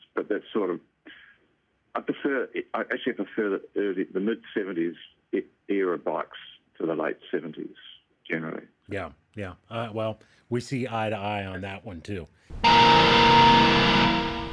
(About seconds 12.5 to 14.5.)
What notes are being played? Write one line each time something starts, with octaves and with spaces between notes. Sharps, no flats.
E3 A#3